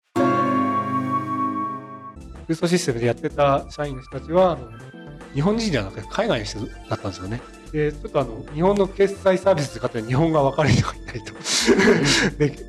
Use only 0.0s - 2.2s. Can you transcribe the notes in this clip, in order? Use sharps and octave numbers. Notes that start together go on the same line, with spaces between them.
G#2 C3 F4 C5 C#5 C#6